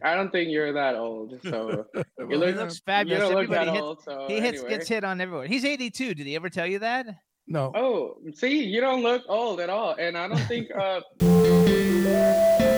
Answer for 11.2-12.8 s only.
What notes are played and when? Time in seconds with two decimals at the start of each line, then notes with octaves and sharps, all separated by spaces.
11.21 F3 A4
11.44 F3
11.67 G3 G4
11.90 F4
12.05 D5
12.13 E5
12.59 A3 C5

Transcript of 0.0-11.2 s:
I don't think you're that old, so Well, you He look, looks you fabulous. don't look Everybody hits, old. So he hits anyway. gets hit on everywhere. He's 82. Did he ever tell you that? No. Oh, see, you don't look old at all, and I don't think uh,